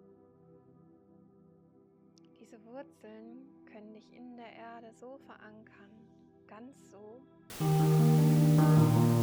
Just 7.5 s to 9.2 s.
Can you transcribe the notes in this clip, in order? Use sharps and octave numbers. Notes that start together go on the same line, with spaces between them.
D#3 G4
D#3
A#3
D4
D#3
D#3
A#2
A#2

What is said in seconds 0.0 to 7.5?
Diese Wurzeln können dich in der Erde so verankern, ganz so,